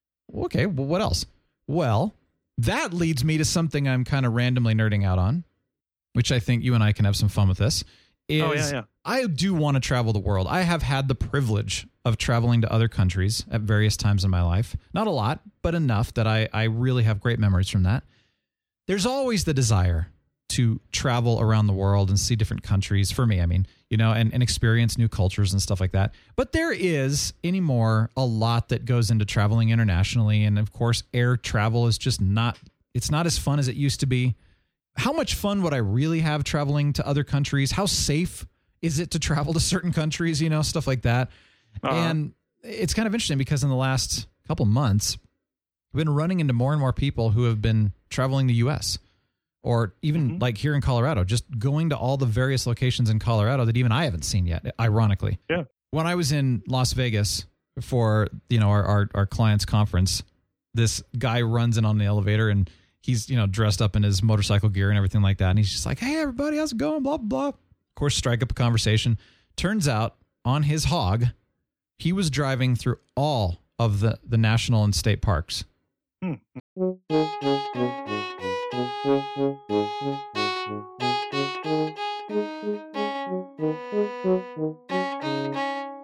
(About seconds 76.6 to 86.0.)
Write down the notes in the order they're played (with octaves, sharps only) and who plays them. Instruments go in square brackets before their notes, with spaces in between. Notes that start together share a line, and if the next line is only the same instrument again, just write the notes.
[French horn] F#3
[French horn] D#3 [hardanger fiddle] G#4
[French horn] C#3 [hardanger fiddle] G#4
[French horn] B2 [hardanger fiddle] C#4
[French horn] G#2 [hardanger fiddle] F#4
[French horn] F#2 [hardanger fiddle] B4
[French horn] B2 [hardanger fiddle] G#4
[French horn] C#3
C#3
[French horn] G#2 [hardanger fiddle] G#4
[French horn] C#3
[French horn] G#2 [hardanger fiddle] F#4
[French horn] G#2
[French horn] B2 [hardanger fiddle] G#4
[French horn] C#3 [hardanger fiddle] F#4
[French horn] D#3 [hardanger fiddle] G#4
[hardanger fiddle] G#4
[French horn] G#3 [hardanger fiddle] D#4
[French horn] G#3
[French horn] G#3 [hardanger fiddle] C#4
[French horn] F#3
[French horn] D#3 [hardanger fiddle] B3
[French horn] G#3
F#3
D#3
[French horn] F#3 [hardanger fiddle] C#4
[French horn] C#3 [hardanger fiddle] D#4
[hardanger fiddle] C#4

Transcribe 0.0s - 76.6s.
okay, well, what else? Well, that leads me to something I'm kind of randomly nerding out on, which I think you and I can have some fun with this. Is Oh, yeah, yeah. I do want to travel the world. I have had the privilege of traveling to other countries at various times in my life. Not a lot, but enough that I, I really have great memories from that there's always the desire to travel around the world and see different countries for me i mean you know and, and experience new cultures and stuff like that but there is anymore a lot that goes into traveling internationally and of course air travel is just not it's not as fun as it used to be how much fun would i really have traveling to other countries how safe is it to travel to certain countries you know stuff like that uh-huh. and it's kind of interesting because in the last couple months We've been running into more and more people who have been traveling the US or even mm-hmm. like here in Colorado, just going to all the various locations in Colorado that even I haven't seen yet, ironically. Yeah. When I was in Las Vegas for, you know, our, our, our client's conference, this guy runs in on the elevator and he's, you know, dressed up in his motorcycle gear and everything like that. And he's just like, Hey, everybody, how's it going? Blah, blah, blah. Of course, strike up a conversation. Turns out on his hog, he was driving through all of the, the national and state parks hmm, hmm.